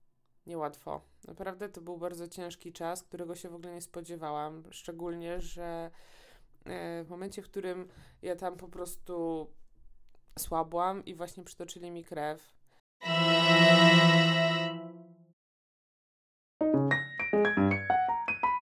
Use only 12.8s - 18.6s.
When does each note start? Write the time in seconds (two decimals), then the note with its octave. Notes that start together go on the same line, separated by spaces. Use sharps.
13.04 E3 F3 E5 B5 E6 A#6
16.61 D#4
16.74 C#3
16.91 A#6
17.20 D7
17.33 G#3
17.45 G#6
17.57 G2
17.71 C#7
17.90 F#5
18.08 A#5
18.28 D#7
18.43 B5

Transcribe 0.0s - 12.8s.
niełatwo. Naprawdę to był bardzo ciężki czas, którego się w ogóle nie spodziewałam. Szczególnie, że w momencie, w którym ja tam po prostu słabłam i właśnie przytoczyli mi krew,